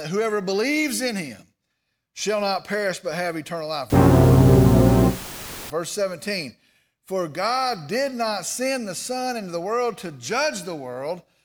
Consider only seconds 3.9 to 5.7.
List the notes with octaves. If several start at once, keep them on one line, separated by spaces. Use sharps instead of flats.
A#1 F#2 C3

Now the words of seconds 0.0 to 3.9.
that whoever believes in him shall not perish but have eternal life.